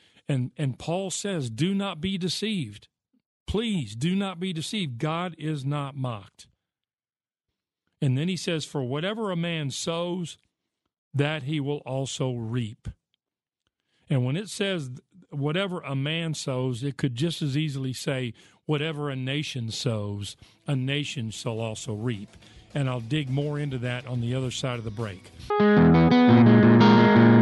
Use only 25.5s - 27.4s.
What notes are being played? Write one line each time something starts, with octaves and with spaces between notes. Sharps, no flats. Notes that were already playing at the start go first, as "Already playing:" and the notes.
Already playing: G#4
G#3
E2
B3
B3
A#2
G#3
A#2
G#3 A#4
G#3
A#2